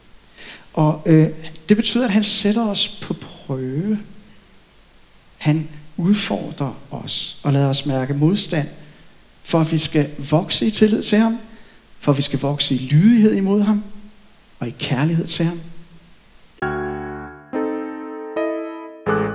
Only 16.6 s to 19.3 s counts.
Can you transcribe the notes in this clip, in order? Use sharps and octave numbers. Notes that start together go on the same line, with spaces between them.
D2 F#4 G5 F6 G#6
C4 D#4 A4
E4 A4 D#5
A1 G#3 G#4 A4 D6 F#6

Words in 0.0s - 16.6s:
Og øh, det betyder, at han sætter os på prøve. Han udfordrer os og lader os mærke modstand, for at vi skal vokse i tillid til ham, for at vi skal vokse i lydighed imod ham, og i kærlighed til ham.